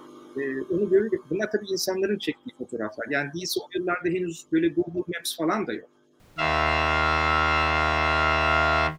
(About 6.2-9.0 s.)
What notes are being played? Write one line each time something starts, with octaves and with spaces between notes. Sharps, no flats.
D#2 E5 F5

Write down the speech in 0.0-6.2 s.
E, onu görünce bunlar tabii insanların çektiği fotoğraflar. Yani değilse o yıllarda henüz böyle Google Maps falan da yok.